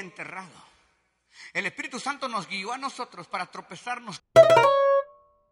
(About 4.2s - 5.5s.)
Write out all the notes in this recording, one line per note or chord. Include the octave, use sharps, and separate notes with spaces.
E5
D#5
E5
A#4
C#5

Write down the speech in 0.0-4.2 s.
enterrado. El Espíritu Santo nos guió a nosotros para tropezarnos